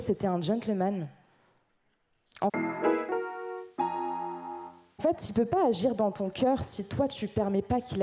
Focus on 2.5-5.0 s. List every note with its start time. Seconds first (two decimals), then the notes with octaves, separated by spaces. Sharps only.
2.54 B1 E3 G#3 E4 C7
2.82 A#3 D#4 E4 G#4 B4
3.09 F#4 A#4
3.78 F2 G#5 A#5